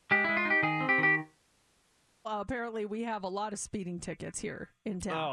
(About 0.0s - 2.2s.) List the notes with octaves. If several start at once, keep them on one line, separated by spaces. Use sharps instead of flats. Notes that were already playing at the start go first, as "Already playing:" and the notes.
G#3 G4
G#3 E4
F4
D#4
G4
D#3 G#4
C4
G4
D#3
G4